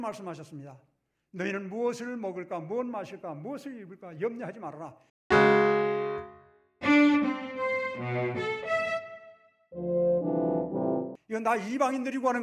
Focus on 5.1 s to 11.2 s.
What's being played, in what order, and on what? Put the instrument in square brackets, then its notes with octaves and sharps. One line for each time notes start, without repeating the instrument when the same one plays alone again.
[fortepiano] C#3 G#3 F#4
[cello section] D4
C4
C5
B2
A4
E5
[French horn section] D2 F3 C5
D2 C3 E3 F3 G3 D4
A2 C3 E3 G3 F4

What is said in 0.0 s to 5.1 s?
말씀하셨습니다. 너희는 무엇을 먹을까, 무엇 마실까, 무엇을 입을까 염려하지 말아라.